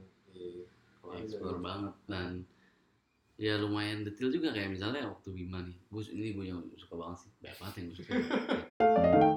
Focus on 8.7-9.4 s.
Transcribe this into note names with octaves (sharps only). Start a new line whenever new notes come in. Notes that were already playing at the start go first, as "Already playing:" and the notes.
A3 F5
F2 D5
D#5
D#3 A3 F5
G5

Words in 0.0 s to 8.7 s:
ya, keluarga explore gitu. banget dan ya lumayan detail juga kayak misalnya waktu Bima nih gue ini gue yang suka banget sih banyak banget yang gue suka